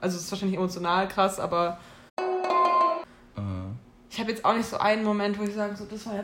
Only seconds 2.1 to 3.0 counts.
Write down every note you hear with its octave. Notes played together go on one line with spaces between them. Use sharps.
F#4
F#4
F4
F4
E4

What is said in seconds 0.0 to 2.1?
Also es ist wahrscheinlich emotional krass, aber